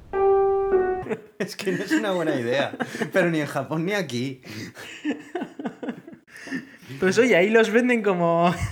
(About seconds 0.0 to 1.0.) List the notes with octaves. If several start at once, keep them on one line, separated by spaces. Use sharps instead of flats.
G4
F#4